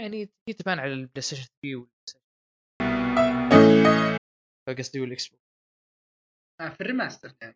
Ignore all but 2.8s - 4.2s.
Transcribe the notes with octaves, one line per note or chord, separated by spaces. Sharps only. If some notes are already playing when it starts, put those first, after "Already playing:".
Already playing: C2 B2 G3 B3
E5
A2 E3 A3 C#4 D#5
D#5